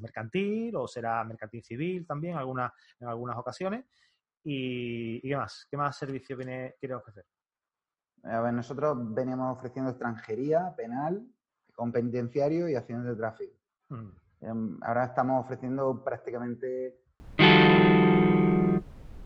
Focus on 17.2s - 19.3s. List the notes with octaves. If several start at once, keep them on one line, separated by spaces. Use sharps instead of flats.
D#3 F3 G3 F#4 A4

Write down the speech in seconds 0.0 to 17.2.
es mercantil o será mercantil civil también alguna, en algunas ocasiones. Y, qué más? ¿Qué más servicio viene, quiere ofrecer? A ver, nosotros veníamos ofreciendo extranjería, penal, con penitenciario y acciones de tráfico. Mm. Em, ahora estamos ofreciendo prácticamente